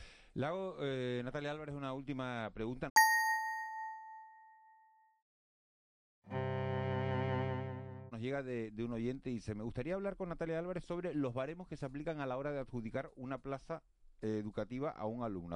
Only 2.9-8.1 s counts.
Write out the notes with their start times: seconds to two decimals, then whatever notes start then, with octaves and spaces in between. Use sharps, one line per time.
2.96 A5 A#6
6.26 G2 C3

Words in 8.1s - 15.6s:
Nos llega de, de un oyente y dice, me gustaría hablar con Natalia Álvarez sobre los baremos que se aplican a la hora de adjudicar una plaza eh, educativa a un alumno.